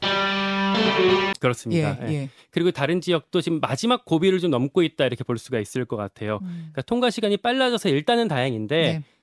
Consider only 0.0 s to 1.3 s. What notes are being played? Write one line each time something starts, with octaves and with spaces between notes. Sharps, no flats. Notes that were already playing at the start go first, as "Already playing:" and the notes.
G3
A3
G3
F#3
G3